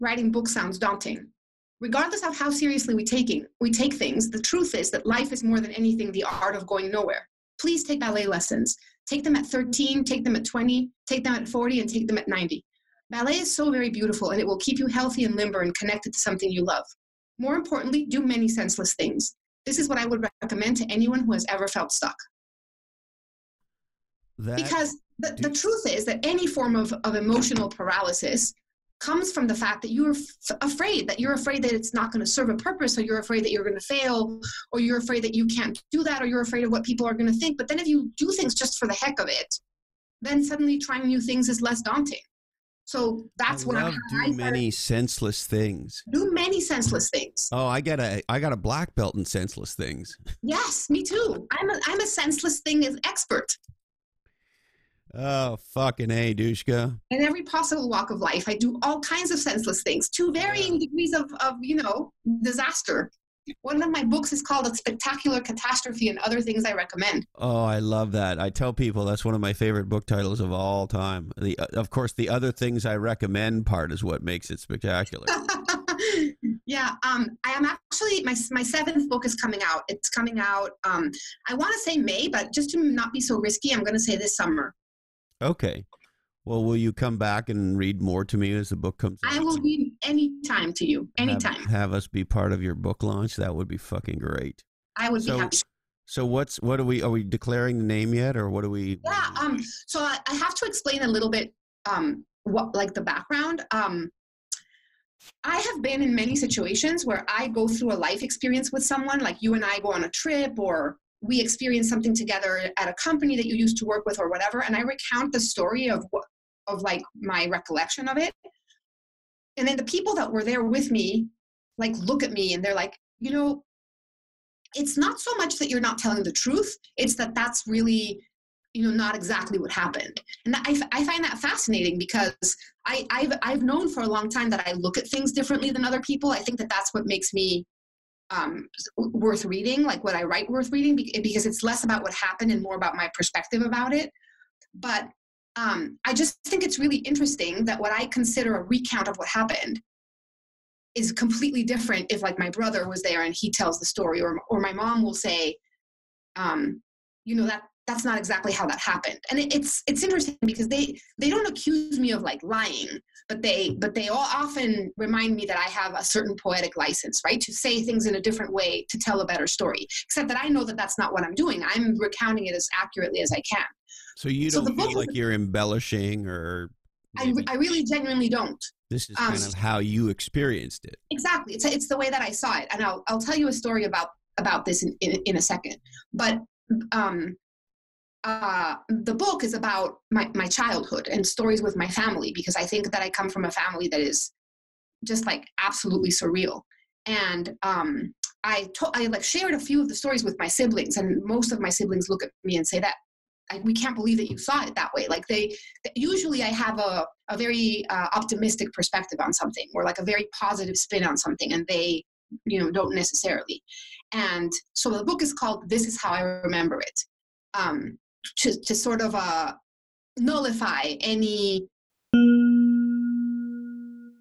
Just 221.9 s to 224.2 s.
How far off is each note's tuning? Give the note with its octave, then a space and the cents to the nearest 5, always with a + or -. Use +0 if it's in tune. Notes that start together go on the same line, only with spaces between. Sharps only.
A#3 +45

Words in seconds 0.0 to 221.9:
Writing books sounds daunting. Regardless of how seriously we taking we take things, the truth is that life is more than anything the art of going nowhere. Please take ballet lessons. Take them at 13, take them at 20, take them at 40, and take them at 90. Ballet is so very beautiful and it will keep you healthy and limber and connected to something you love. More importantly, do many senseless things. This is what I would recommend to anyone who has ever felt stuck. That because the, the truth is that any form of, of emotional paralysis comes from the fact that you're f- afraid that you're afraid that it's not going to serve a purpose or you're afraid that you're going to fail or you're afraid that you can't do that or you're afraid of what people are going to think but then if you do things just for the heck of it then suddenly trying new things is less daunting so that's I I do many senseless things. Do many senseless things. Oh, I got a I got a black belt in senseless things. Yes, me too. I'm a I'm a senseless thing expert. Oh, fucking A, Dushka. In every possible walk of life, I do all kinds of senseless things to varying degrees of, of, you know, disaster. One of my books is called A Spectacular Catastrophe and Other Things I Recommend. Oh, I love that. I tell people that's one of my favorite book titles of all time. The, of course, the other things I recommend part is what makes it spectacular. yeah, um, I am actually my my seventh book is coming out. It's coming out. Um, I want to say May, but just to not be so risky, I'm going to say this summer. Okay. Well, will you come back and read more to me as the book comes out? I will read anytime to you. Anytime. Have, have, us be part of your book launch. That would be fucking great. I would so, be happy. So what's what are we are we declaring the name yet or what are we Yeah, um so I, I have to explain a little bit um what like the background. Um I have been in many situations where I go through a life experience with someone, like you and I go on a trip, or we experience something together at a company that you used to work with, or whatever, and I recount the story of what of like my recollection of it. And then the people that were there with me, like look at me and they're like, you know, it's not so much that you're not telling the truth; it's that that's really you know not exactly what happened and I, I find that fascinating because I, I've, I've known for a long time that i look at things differently than other people i think that that's what makes me um, worth reading like what i write worth reading because it's less about what happened and more about my perspective about it. But um, i just think it's really interesting that what i consider a recount of what happened is completely different if like my brother was there and he tells the story or, or my mom will say um, you know that that's not exactly how that happened. And it, it's it's interesting because they they don't accuse me of like lying but they but they all often remind me that i have a certain poetic license right to say things in a different way to tell a better story except that i know that that's not what i'm doing. I'm recounting it as accurately as i can. So you don't feel like you're embellishing or I, I really genuinely don't. This is kind um, of how you experienced it. Exactly. It's, it's the way that i saw it. And i'll, I'll tell you a story about about this in, in, in a second. But um, uh, the book is about my, my childhood and stories with my family because I think that I come from a family that is just like absolutely surreal. And um, I, to- I like shared a few of the stories with my siblings, and most of my siblings look at me and say that we can't believe that you saw it that way. Like they, usually I have a, a very uh, optimistic perspective on something or like a very positive spin on something, and they, you know, don't necessarily. And so the book is called "This Is How I Remember It." Um, to, to sort of uh, nullify any,